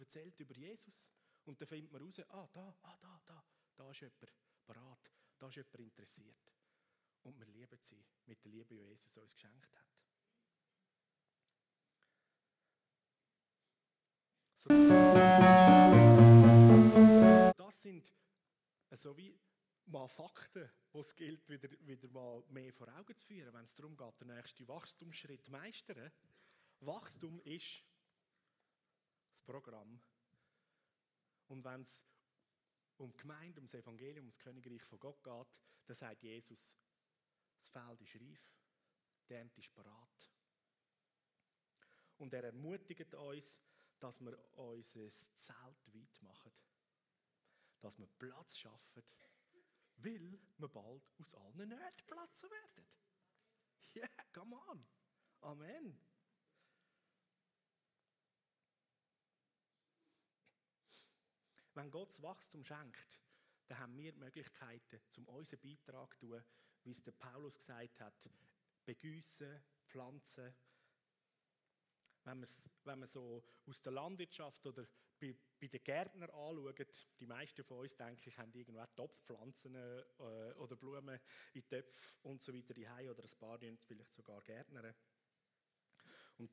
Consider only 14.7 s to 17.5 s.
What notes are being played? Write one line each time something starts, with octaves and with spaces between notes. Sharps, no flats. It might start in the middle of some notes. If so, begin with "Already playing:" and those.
Already playing: D4
F#3
F#3
F#3
D4
A#2
A#2
A#2
A3
A3
F#3